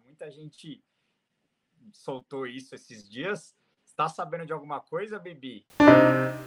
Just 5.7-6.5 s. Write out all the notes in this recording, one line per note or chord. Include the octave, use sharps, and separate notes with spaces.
D4
C3 D#4